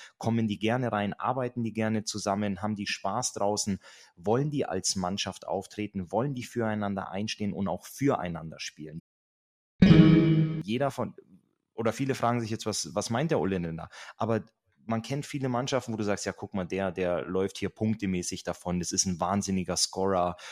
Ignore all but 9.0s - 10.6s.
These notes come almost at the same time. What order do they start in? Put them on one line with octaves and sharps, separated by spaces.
F#3 G#3 D#3 E3